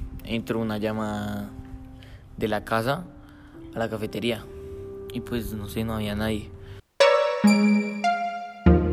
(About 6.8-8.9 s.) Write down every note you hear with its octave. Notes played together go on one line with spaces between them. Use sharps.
B4 C#5 D5 A#5 E6
G#3 D7
F5
D#2 F3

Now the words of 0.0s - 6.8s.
entró una llamada de la casa a la cafetería y pues no sé, no había nadie.